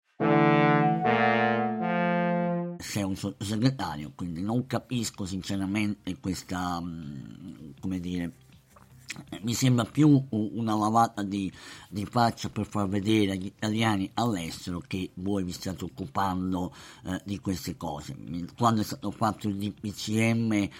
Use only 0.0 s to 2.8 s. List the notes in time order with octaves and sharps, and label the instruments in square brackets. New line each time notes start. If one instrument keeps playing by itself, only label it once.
[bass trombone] D3 [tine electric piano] E3 A3 [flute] F#5
[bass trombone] A#2 [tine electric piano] A3
[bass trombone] F3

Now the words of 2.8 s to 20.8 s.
sei un sottosegretario quindi non capisco sinceramente questa mm, come dire mi sembra più una lavata di, di, faccia per far vedere agli italiani all'estero che voi vi state occupando eh, di queste cose. Quando è stato fatto il DPCM